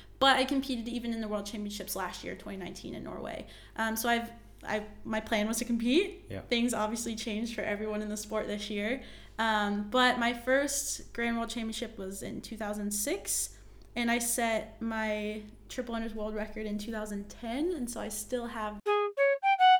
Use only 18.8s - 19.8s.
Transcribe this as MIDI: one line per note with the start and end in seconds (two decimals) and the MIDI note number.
18.86 19.05 68
19.17 19.33 73
19.43 19.54 79
19.59 19.75 78